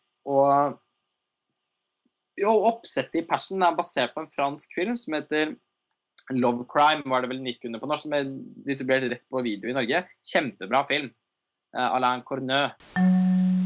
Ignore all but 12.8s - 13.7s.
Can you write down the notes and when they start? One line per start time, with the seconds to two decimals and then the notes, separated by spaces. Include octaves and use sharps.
12.96 F#3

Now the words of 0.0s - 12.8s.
Og jo, oppsettet i Passion er basert på en fransk film som heter Love Crime, var det vel den gikk under på norsk, som er distribuert rett på video i Norge. Kjempebra film. Eh, Alain Corneux,